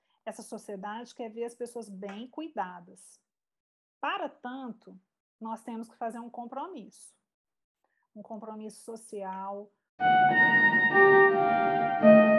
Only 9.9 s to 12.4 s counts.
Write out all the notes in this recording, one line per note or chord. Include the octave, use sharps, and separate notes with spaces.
F#5
A#5
G4 A#5
F5 G5
A3 D#5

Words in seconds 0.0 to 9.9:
Essa sociedade quer ver as pessoas bem cuidadas. Para tanto, nós temos que fazer um compromisso. Um compromisso social,